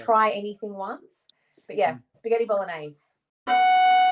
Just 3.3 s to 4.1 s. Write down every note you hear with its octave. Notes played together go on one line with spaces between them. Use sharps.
F#5